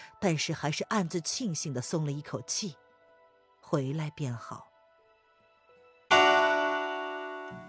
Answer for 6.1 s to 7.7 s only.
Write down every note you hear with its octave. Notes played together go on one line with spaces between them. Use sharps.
D4 E4 F#4 F#5 A#5 D6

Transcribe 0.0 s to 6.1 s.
但是还是暗自庆幸的松了一口气。回来便好。